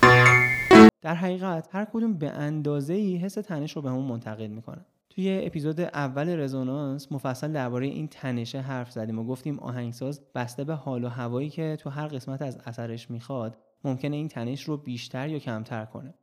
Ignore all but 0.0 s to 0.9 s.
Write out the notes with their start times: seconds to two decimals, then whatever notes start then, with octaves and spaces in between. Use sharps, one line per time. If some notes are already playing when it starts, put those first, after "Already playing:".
0.03 B2 C6 A6
0.26 C7 C#7
0.71 A3 E4 F#4